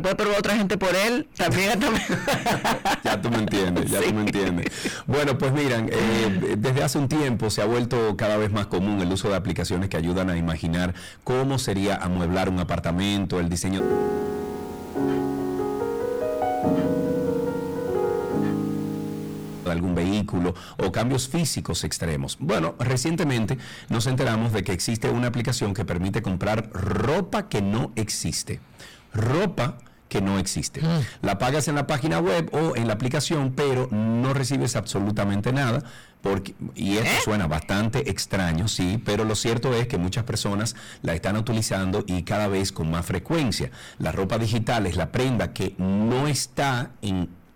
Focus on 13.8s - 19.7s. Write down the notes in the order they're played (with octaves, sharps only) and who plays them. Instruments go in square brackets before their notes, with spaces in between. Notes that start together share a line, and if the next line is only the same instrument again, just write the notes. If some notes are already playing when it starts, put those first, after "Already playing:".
Already playing: [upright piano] F1 D#2 C#3 G#3 B3 F#4 G#4 A#4
G#4
C#2 C#3 G#3 C#4 F#4
G#4
F#4
G#4
A#4
B4
D#5
F#5
F#1 F2 D#3 A#3 C#4 D#5
B4
B4
A#4
A#4
B4
F#4
G#4
A#4
A#4
G#2 D#3 G#3 C#4 G#4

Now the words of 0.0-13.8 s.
puede probar a otra gente por él, también. ya tú me entiendes, ya tú me entiendes. Bueno, pues miran, eh, desde hace un tiempo se ha vuelto cada vez más común el uso de aplicaciones que ayudan a imaginar cómo sería amueblar un apartamento, el diseño